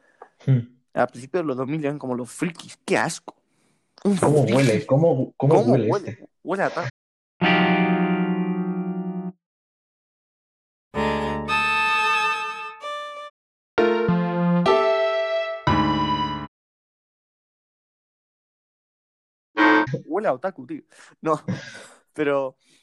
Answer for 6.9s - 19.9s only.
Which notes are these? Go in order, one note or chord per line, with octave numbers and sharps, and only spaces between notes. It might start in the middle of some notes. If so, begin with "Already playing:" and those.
F3 F#3 D#4 F4 G4
D2 D3 G#3 A#5
A4 A5 D#6 E6 G6
D5
A3 F4 A#4
F3
G4 A4 E5
D2 G#2 B5
F2 A2 D#4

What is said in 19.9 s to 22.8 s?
huele a otaku, tío. No, pero,